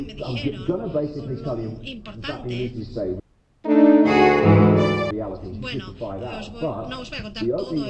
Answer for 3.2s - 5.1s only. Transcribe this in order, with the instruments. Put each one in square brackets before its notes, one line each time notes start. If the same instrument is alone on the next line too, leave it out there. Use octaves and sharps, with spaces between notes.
[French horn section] A3 D4 D#4
[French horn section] D2 [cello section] F#4 G#4
[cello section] G#2 E3 G#3
D5